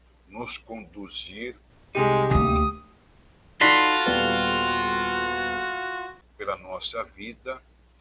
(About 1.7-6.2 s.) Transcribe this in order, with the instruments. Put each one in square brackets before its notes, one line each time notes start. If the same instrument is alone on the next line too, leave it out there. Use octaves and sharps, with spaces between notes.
[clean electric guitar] C2 C3 D#4 [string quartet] G#3 [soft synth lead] G4
[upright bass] D2 A#3 [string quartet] D#6
[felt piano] D#4 D5 [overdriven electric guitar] F4 [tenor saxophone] F#4 [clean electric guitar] A4 B5 C6
[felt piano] D#1 G3 B3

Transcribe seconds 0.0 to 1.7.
nos conduzir